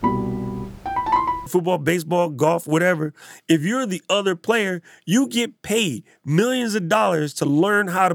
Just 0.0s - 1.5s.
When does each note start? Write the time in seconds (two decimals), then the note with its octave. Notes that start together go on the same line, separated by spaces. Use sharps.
0.03 C2 B2 G3 B5
0.86 G5
0.96 B5
1.06 A5
1.12 B5
1.16 C6
1.27 B5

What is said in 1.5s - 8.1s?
football, baseball, golf, whatever, if you're the other player, you get paid millions of dollars to learn how to